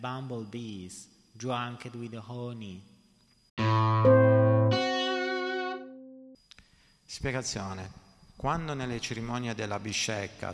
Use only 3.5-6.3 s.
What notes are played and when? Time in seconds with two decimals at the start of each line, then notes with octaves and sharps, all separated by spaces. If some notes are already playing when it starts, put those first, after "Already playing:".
3.59 A2
4.05 C4 C5
4.72 F#4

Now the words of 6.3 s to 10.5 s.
Spiegazione. Quando nelle cerimonie della biscecca